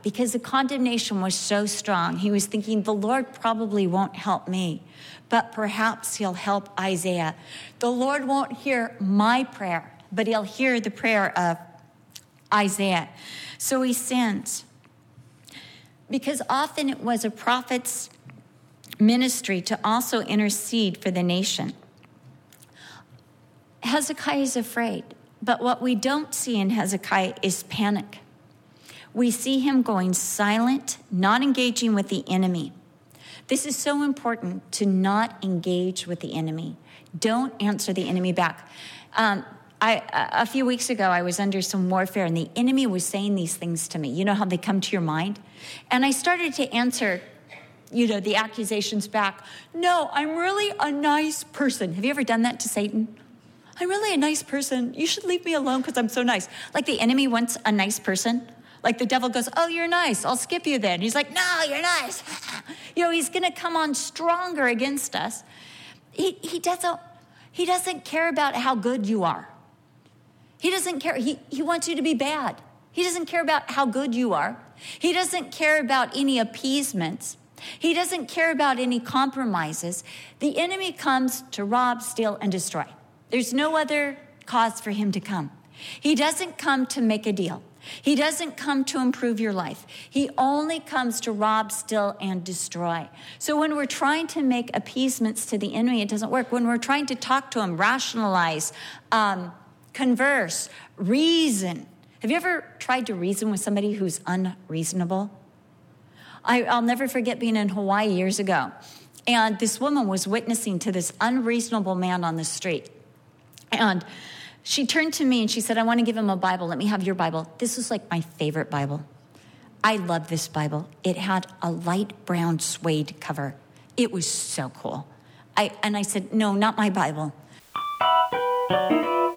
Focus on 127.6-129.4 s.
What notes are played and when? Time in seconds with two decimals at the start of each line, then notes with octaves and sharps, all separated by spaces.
127.76 D6
128.01 E5 F#5 B5 D6
128.33 B4 G5
128.70 F#3 D5
128.90 A#3 D#4 E4
129.03 F4 B4 D5 E5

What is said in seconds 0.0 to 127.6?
Because the condemnation was so strong. He was thinking, the Lord probably won't help me, but perhaps he'll help Isaiah. The Lord won't hear my prayer, but he'll hear the prayer of Isaiah. So he sends. Because often it was a prophet's ministry to also intercede for the nation. Hezekiah is afraid. But what we don't see in Hezekiah is panic. We see him going silent, not engaging with the enemy. This is so important to not engage with the enemy. Don't answer the enemy back. Um, I, a few weeks ago, I was under some warfare, and the enemy was saying these things to me. You know how they come to your mind? And I started to answer you know, the accusations back. No, I'm really a nice person. Have you ever done that to Satan? I'm really a nice person. You should leave me alone because I'm so nice. Like the enemy wants a nice person. Like the devil goes, Oh, you're nice. I'll skip you then. He's like, No, you're nice. you know, he's going to come on stronger against us. He, he, doesn't, he doesn't care about how good you are. He doesn't care. He, he wants you to be bad. He doesn't care about how good you are. He doesn't care about any appeasements. He doesn't care about any compromises. The enemy comes to rob, steal, and destroy. There's no other cause for him to come. He doesn't come to make a deal. He doesn't come to improve your life. He only comes to rob, steal, and destroy. So when we're trying to make appeasements to the enemy, it doesn't work. When we're trying to talk to him, rationalize, um, converse, reason. Have you ever tried to reason with somebody who's unreasonable? I, I'll never forget being in Hawaii years ago. And this woman was witnessing to this unreasonable man on the street. And she turned to me and she said, I want to give him a Bible. Let me have your Bible. This was like my favorite Bible. I love this Bible. It had a light brown suede cover. It was so cool. I, and I said, No, not my Bible.